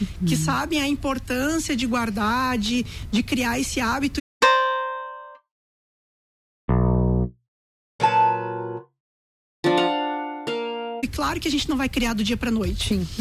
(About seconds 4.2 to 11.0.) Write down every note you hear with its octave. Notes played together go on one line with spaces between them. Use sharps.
C5 D5 A#5
B1
A#2 F#3 B4 A5
F3 D4
F5 F#5
A#3 F5